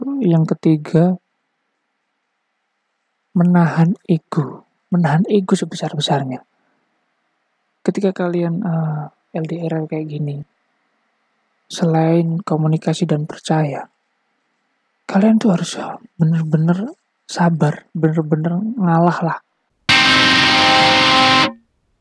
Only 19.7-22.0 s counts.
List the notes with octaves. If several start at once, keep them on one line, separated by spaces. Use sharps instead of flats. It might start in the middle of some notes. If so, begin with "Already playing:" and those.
C4 D#4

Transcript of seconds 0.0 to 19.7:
yang ketiga menahan ego. Menahan ego sebesar-besarnya. Ketika kalian uh, eh, LDR kayak gini selain komunikasi dan percaya kalian tuh harus bener-bener sabar, bener-bener ngalah lah